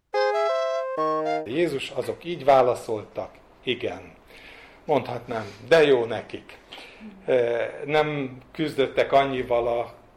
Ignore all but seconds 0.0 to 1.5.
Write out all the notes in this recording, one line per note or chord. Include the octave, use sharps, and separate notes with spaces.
G#4 C5
E5
C5
D#3 C#6
F5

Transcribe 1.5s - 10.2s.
Jézus, azok így válaszoltak, igen. Mondhatnám, de jó nekik. E, nem küzdöttek annyival a